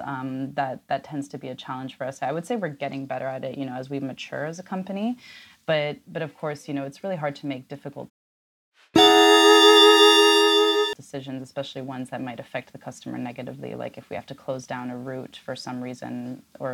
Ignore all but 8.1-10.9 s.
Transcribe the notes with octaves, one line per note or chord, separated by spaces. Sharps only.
E4 G#4 F#5 A#5 A6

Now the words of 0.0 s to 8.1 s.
um, that that tends to be a challenge for us. I would say we're getting better at it, you know, as we mature as a company. But but of course, you know, it's really hard to make difficult